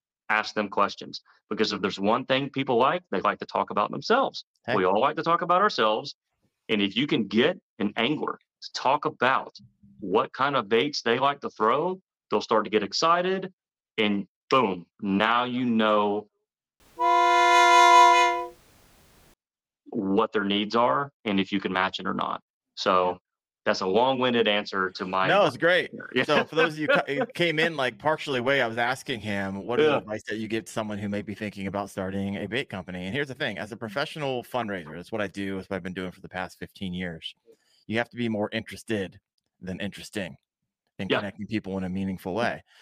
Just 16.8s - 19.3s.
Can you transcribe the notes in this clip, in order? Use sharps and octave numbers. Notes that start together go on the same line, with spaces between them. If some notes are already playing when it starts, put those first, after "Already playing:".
F4 B4